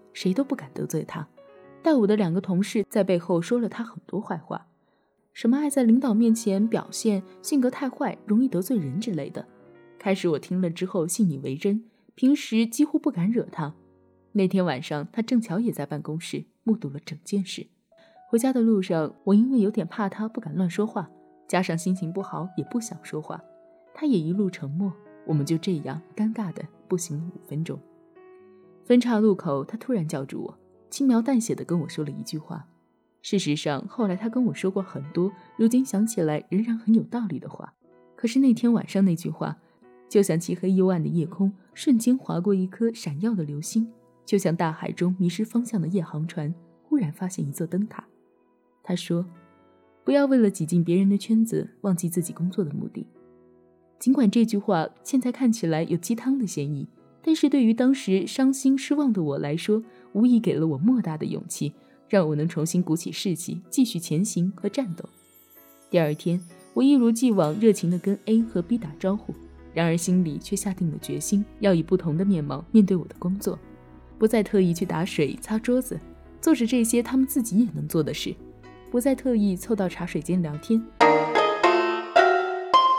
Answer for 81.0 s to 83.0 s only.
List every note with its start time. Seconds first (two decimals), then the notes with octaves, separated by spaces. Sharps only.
81.01 D#3 A#3 D4
81.35 G#4 A4 D#5
81.63 A3 F4 F#4
82.16 F#4 G4 E5 F5
82.74 C6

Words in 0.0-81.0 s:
谁都不敢得罪他。带我的两个同事在背后说了他很多坏话，什么爱在领导面前表现，性格太坏，容易得罪人之类的。开始我听了之后信以为真，平时几乎不敢惹他。那天晚上他正巧也在办公室，目睹了整件事。回家的路上，我因为有点怕他，不敢乱说话，加上心情不好，也不想说话。他也一路沉默，我们就这样尴尬的步行了五分钟。分岔路口，他突然叫住我，轻描淡写的跟我说了一句话。事实上，后来他跟我说过很多，如今想起来仍然很有道理的话。可是那天晚上那句话，就像漆黑幽暗的夜空，瞬间划过一颗闪耀的流星，就像大海中迷失方向的夜航船，忽然发现一座灯塔。他说：“不要为了挤进别人的圈子，忘记自己工作的目的。尽管这句话现在看起来有鸡汤的嫌疑，但是对于当时伤心失望的我来说，无疑给了我莫大的勇气，让我能重新鼓起士气，继续前行和战斗。第二天，我一如既往热情地跟 A 和 B 打招呼，然而心里却下定了决心，要以不同的面貌面对我的工作，不再特意去打水、擦桌子，做着这些他们自己也能做的事，不再特意凑到茶水间聊天，